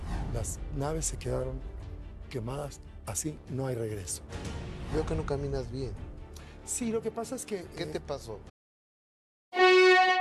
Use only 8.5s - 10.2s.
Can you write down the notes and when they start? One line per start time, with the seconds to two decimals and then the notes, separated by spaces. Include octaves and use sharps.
9.57 F#4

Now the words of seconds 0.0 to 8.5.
Las naves se quedaron quemadas, así no hay regreso. Veo que no caminas bien. Sí, lo que pasa es que... ¿Qué te eh, pasó?